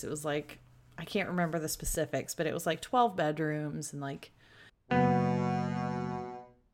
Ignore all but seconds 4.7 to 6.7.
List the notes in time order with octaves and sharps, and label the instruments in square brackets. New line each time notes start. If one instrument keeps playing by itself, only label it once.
[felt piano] F#1 [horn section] B2 [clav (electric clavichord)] B3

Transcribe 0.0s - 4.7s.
It was like I can't remember the specifics, but it was like 12 bedrooms and like